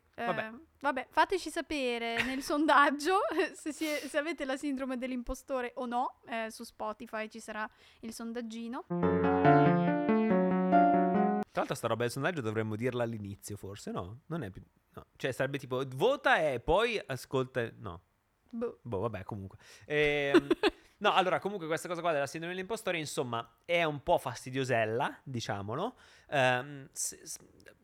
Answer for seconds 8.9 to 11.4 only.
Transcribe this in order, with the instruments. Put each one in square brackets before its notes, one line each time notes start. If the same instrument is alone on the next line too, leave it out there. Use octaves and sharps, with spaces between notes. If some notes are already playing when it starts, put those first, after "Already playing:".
Already playing: [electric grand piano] F3
[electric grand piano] F#2 [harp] A4 A5
[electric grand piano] C#4 [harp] F#4 F#5
[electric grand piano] D3 [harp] F4 F5
[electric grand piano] F3
D4
A3
[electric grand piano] F#3 [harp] C#4 C#5
[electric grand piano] F#3
[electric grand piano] D4 [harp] F4 F5
[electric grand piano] F#3
[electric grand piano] G#3 [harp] F#4 F#5